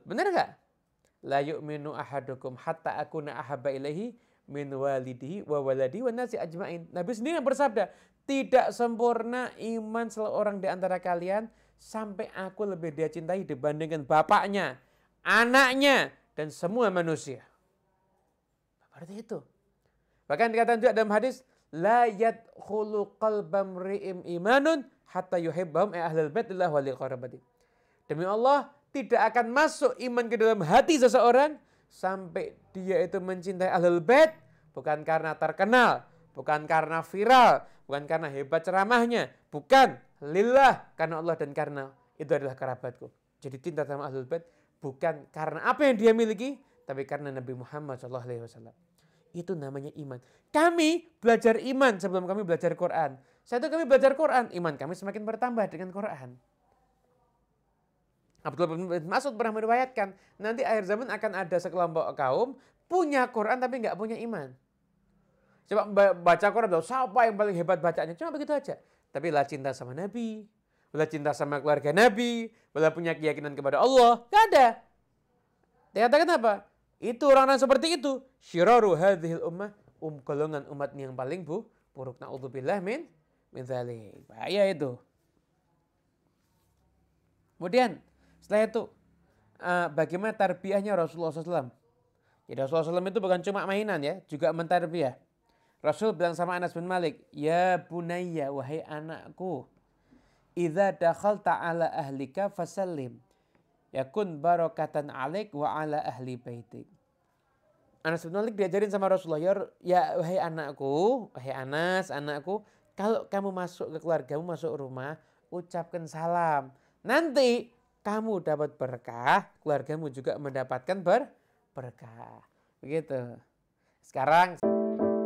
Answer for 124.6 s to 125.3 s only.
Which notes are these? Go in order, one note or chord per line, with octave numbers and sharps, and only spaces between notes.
A3 E4 G4 D5
A3 E4 G4 D5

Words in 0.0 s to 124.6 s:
Benar nggak? La yu'minu ahadukum hatta akuna ahabba ilaihi min walidihi wa waladi wa nasi ajmain. Nabi sendiri yang bersabda, tidak sempurna iman seorang di antara kalian sampai aku lebih dia cintai dibandingkan bapaknya, anaknya, dan semua manusia. Berarti itu. Bahkan dikatakan juga dalam hadis, La yadkhulu qalbam ri'im imanun hatta yuhibbahum ahlul baitillah wali qarabati. Demi Allah, tidak akan masuk iman ke dalam hati seseorang sampai dia itu mencintai ahlul bait bukan karena terkenal, bukan karena viral, bukan karena hebat ceramahnya, bukan lillah karena Allah dan karena itu adalah kerabatku. Jadi cinta sama Ahlul Bait bukan karena apa yang dia miliki, tapi karena Nabi Muhammad SAW. Itu namanya iman. Kami belajar iman sebelum kami belajar Quran. Satu kami belajar Quran, iman kami semakin bertambah dengan Quran. Abdullah bin Mas'ud pernah meriwayatkan, nanti akhir zaman akan ada sekelompok kaum punya Quran tapi nggak punya iman. Coba baca Quran, siapa yang paling hebat bacanya? Cuma begitu aja. Tapi lah cinta sama Nabi, lah cinta sama keluarga Nabi, lah punya keyakinan kepada Allah. Gak ada. Dikatakan apa? Itu orang-orang seperti itu. Syiraru hadhil ummah. Um, golongan umat yang paling bu, buruk. Na'udzubillah min, min thalik. Bahaya itu. Kemudian, setelah itu, uh, bagaimana tarbiyahnya Rasulullah SAW? Jadi Rasulullah SAW itu bukan cuma mainan ya, juga mentarbiyah. Rasul bilang sama Anas bin Malik, "Ya bunayya, wahai anakku, idza dakhalta ala ahlika fasallim. Yakun barakatan alik wa ala ahli baitik." Anas bin Malik diajarin sama Rasulullah, "Ya, ya wahai anakku, wahai Anas, anakku, kalau kamu masuk ke keluargamu, masuk rumah, ucapkan salam. Nanti kamu dapat berkah, keluargamu juga mendapatkan ber berkah." Begitu. Sekarang